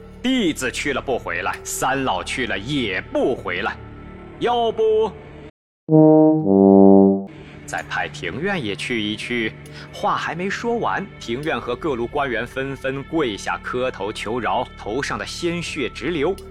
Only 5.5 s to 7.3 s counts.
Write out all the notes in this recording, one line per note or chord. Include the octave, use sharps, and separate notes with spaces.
D#3
G2